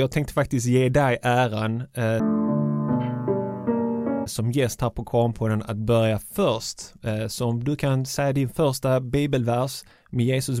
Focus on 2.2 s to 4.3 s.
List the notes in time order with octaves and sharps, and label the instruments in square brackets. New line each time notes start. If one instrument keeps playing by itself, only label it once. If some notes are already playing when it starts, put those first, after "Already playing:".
Already playing: [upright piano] D3 F3 A3
D3
B2
G3
A#3
C#4